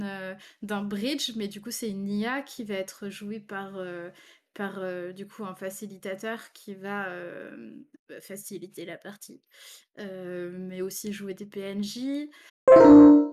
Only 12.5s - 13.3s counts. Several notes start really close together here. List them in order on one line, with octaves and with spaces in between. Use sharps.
C5 E5 E4 A#4 D4